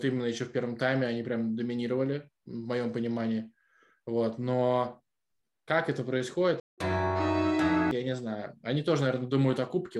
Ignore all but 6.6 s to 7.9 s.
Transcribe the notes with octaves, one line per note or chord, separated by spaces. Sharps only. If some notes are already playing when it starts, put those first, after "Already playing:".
F#2 E3 G3 E4 F#4
D#4 E5
F2 E4 F#4